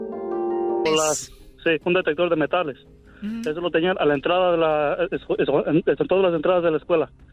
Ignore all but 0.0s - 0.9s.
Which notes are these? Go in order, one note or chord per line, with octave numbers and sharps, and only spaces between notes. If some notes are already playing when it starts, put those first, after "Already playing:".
Already playing: A2 G3 A#3 G4
F4
G4
A#4
A#3 D5